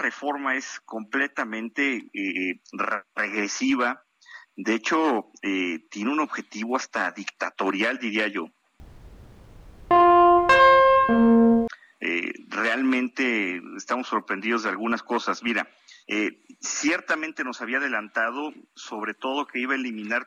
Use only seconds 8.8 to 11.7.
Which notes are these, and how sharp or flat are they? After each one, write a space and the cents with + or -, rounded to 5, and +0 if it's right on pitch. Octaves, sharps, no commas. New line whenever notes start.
F4 +0
C5 +30
A#3 -20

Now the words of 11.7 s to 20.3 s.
Eh, realmente estamos sorprendidos de algunas cosas. Mira, ciertamente nos había adelantado sobre todo que iba a eliminar